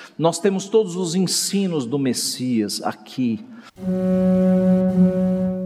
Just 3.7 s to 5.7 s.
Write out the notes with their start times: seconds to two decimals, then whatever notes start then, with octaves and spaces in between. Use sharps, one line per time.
3.81 F#3
4.92 F#3